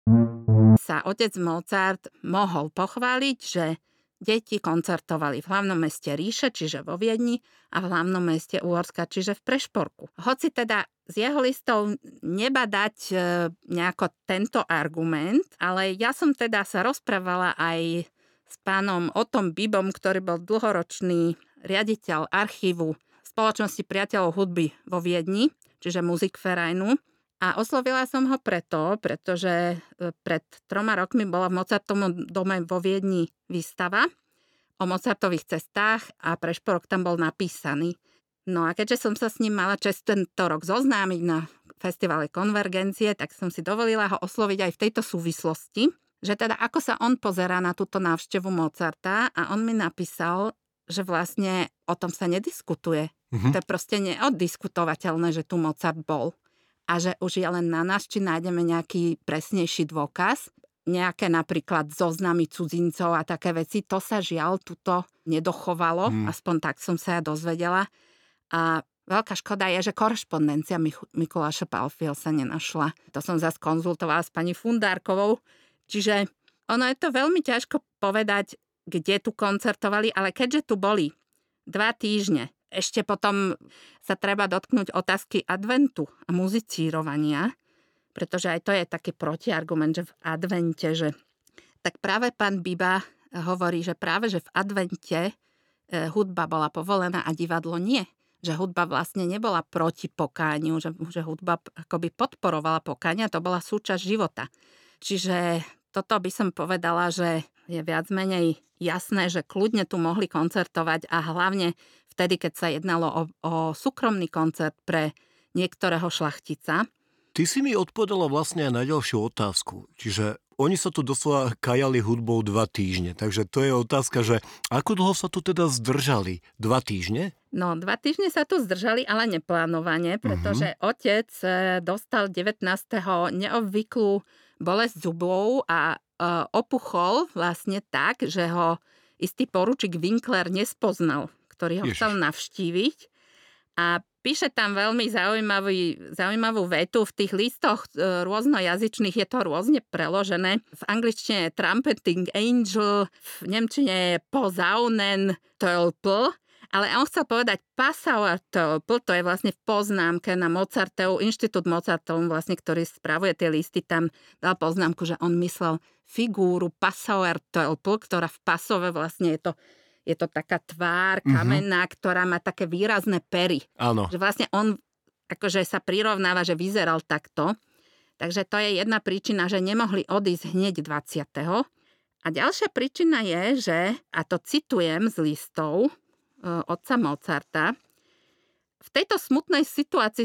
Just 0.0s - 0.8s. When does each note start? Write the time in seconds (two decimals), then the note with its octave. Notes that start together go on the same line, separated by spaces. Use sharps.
0.07 A2
0.12 A#2
0.48 A2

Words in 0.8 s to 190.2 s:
sa otec Mozart mohol pochváliť, že deti koncertovali v hlavnom meste Ríše, čiže vo Viedni a v hlavnom meste Uhorska, čiže v Prešporku. Hoci teda z jeho listov nebadať e, nejako tento argument, ale ja som teda sa rozprávala aj s pánom Otom Bibom, ktorý bol dlhoročný riaditeľ archívu spoločnosti priateľov hudby vo Viedni, čiže Musikvereinu. A oslovila som ho preto, pretože e, pred troma rokmi bola v Mozartovom dome vo Viedni výstava o Mozartových cestách a Prešporok tam bol napísaný. No a keďže som sa s ním mala čest tento rok zoznámiť na festivale Konvergencie, tak som si dovolila ho osloviť aj v tejto súvislosti, že teda ako sa on pozerá na túto návštevu Mozarta a on mi napísal, že vlastne o tom sa nediskutuje. Mhm. To je proste neoddiskutovateľné, že tu Mozart bol. A že už je len na nás, či nájdeme nejaký presnejší dôkaz nejaké napríklad zoznamy cudzincov a také veci, to sa žiaľ tuto nedochovalo, hmm. aspoň tak som sa ja dozvedela. A veľká škoda je, že korešpondencia Mikuláša Palfiel sa nenašla. To som zase konzultovala s pani Fundárkovou, čiže ono je to veľmi ťažko povedať, kde tu koncertovali, ale keďže tu boli dva týždne, ešte potom sa treba dotknúť otázky adventu a muzicírovania, pretože aj to je taký protiargument, že v advente, že tak práve pán Biba hovorí, že práve, že v advente e, hudba bola povolená a divadlo nie. Že hudba vlastne nebola proti pokániu, že, že hudba akoby podporovala pokáňa, to bola súčasť života. Čiže toto by som povedala, že je viac menej jasné, že kľudne tu mohli koncertovať a hlavne vtedy, keď sa jednalo o, o súkromný koncert pre niektorého šlachtica, Ty si mi odpovedala vlastne aj na ďalšiu otázku. Čiže oni sa tu doslova kajali hudbou dva týždne. Takže to je otázka, že ako dlho sa tu teda zdržali? Dva týždne? No, dva týždne sa tu zdržali, ale neplánovane, pretože uh-huh. otec eh, dostal 19. neobvyklú bolesť zubov a opuchol vlastne tak, že ho istý poručík Winkler nespoznal, ktorý ho Ježiš. chcel navštíviť. A Píše tam veľmi zaujímavý, zaujímavú vetu. V tých listoch e, rôznojazyčných je to rôzne preložené. V angličtine je Trumpeting Angel, v nemčine je Posaunen Tölpl, ale on chcel povedať Passauer Tölpl, to je vlastne v poznámke na Mozartov, Inštitút Mozartov, vlastne, ktorý spravuje tie listy, tam dal poznámku, že on myslel figúru Passauer Tölpl, ktorá v pasove vlastne je to je to taká tvár mhm. kamenná, mm-hmm. ktorá má také výrazné pery. Áno. Že vlastne on akože sa prirovnáva, že vyzeral takto. Takže to je jedna príčina, že nemohli odísť hneď 20. A ďalšia príčina je, že, a to citujem z listov otca Mozarta, v tejto smutnej situácii